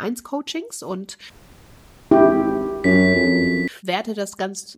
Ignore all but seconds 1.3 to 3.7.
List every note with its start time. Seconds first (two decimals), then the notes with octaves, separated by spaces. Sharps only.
2.11 G#1 E4 G4
2.84 F#2 B6
3.15 F2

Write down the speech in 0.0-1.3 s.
eins Coachings und